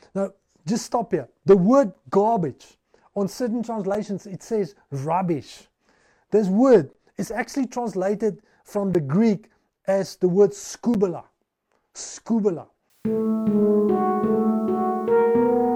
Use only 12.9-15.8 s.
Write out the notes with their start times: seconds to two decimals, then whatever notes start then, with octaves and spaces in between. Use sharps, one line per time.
13.05 A3
13.47 G#3
13.89 F#4
14.23 A3
14.68 F#4
15.08 A#4
15.35 B3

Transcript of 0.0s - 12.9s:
no, just stop here. The word garbage, on certain translations, it says rubbish. This word is actually translated from the Greek as the word skubala. Skubala.